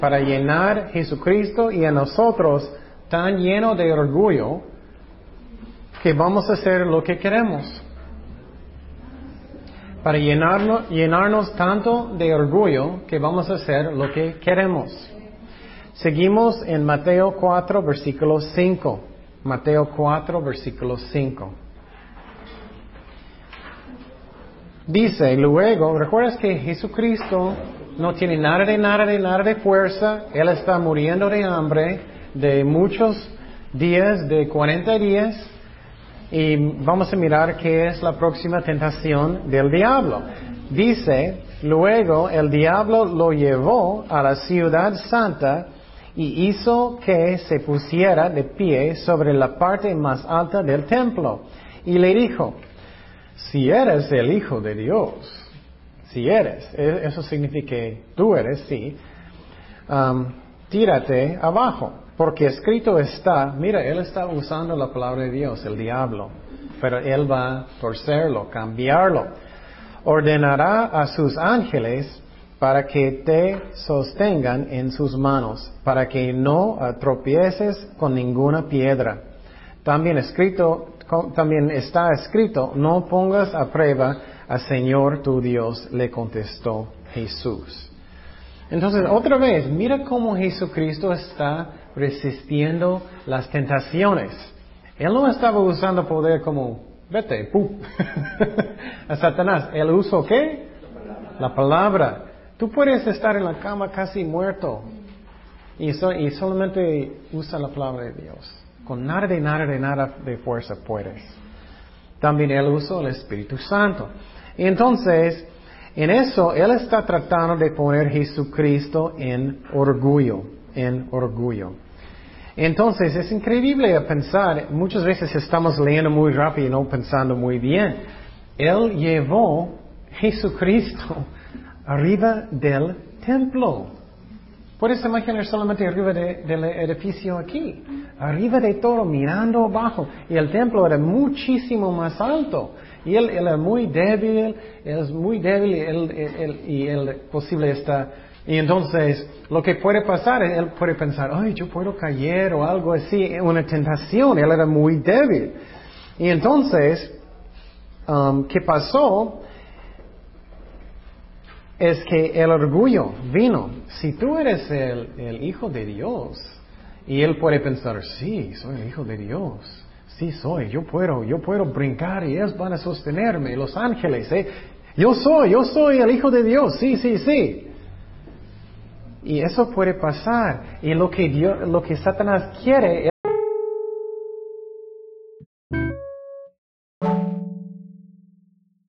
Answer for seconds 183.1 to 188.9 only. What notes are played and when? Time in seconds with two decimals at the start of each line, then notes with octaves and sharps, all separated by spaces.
183.25 G#4 A4
185.71 D2 B2 C#4 E4 G6 C#7
185.90 C#5
187.02 F3 G3 A4 D5 F#5 A5